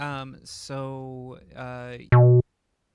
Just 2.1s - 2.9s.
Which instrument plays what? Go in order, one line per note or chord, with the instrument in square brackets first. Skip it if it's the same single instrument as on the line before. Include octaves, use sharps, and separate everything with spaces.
[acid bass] B2